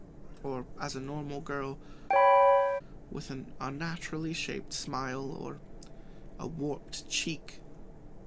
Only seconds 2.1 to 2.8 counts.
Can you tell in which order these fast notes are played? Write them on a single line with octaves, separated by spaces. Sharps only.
G5 C#5 B5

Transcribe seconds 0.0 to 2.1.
or as a normal girl